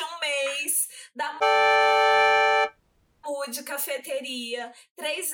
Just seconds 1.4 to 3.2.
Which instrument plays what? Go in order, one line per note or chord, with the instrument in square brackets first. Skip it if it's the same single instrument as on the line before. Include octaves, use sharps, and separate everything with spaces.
[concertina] A4 D5 G5